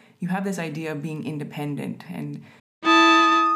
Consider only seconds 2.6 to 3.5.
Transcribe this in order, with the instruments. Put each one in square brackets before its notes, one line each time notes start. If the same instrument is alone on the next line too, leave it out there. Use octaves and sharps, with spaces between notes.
[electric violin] E4 A5 [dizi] D#6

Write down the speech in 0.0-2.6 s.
you have this idea of being independent and